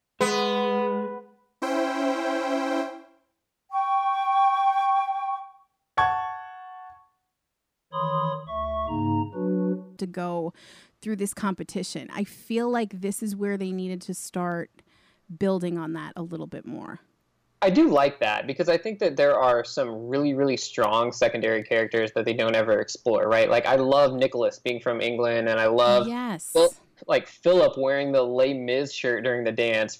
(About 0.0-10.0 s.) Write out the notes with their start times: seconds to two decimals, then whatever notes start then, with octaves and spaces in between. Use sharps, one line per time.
0.21 G#3 B3
1.62 C#4 E4 C5 G5
3.71 G5 C#6
5.97 F#5 A5 C#6 G#6
7.93 D#3 E3 C#5 B5 C6 D#6
8.48 D2 E5 C#6
8.88 G#2 C#3 A#3 D#4 A#5
9.34 F#3 D4 F#4 B4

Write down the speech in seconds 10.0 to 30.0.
to go through this competition. I feel like this is where they needed to start building on that a little bit more. I do like that because I think that there are some really, really strong secondary characters that they don't ever explore, right? Like I love Nicholas being from England, and I love yes, Phil, like Philip wearing the Les Mis shirt during the dance.